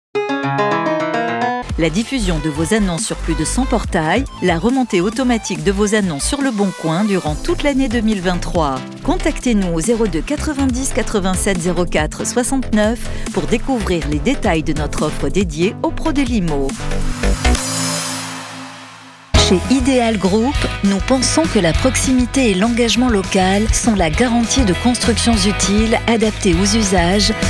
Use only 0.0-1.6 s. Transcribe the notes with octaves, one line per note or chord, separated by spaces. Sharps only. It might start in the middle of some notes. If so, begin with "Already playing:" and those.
G#4
C#4
C#3
G#3
E3
D#4
E3
A#3
A#2
B3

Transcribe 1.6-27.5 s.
La diffusion de vos annonces sur plus de 100 portails, la remontée automatique de vos annonces sur le bon coin durant toute l'année 2023. Contactez-nous au 02 90 87 04 69 pour découvrir les détails de notre offre dédiée aux pros de l'IMO. Chez Ideal Group, nous pensons que la proximité et l'engagement local sont la garantie de constructions utiles adaptées aux usages,